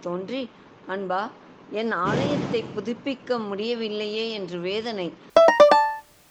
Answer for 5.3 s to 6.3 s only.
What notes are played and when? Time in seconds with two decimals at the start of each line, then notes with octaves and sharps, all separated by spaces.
5.36 E5
5.48 A#5
5.60 D5
5.71 A5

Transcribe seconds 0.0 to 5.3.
தோன்றி அன்பா என் ஆலயத்தை புதுப்பிக்க முடியவில்லையே என்று வேதனை.